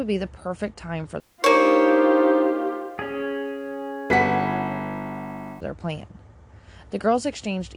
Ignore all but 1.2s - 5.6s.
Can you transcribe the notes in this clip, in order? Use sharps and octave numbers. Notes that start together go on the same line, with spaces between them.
A#3 D4 D#4 F4 G4 C5 C#5
C#4 G#4
G1 F#4 B4 F#5 B6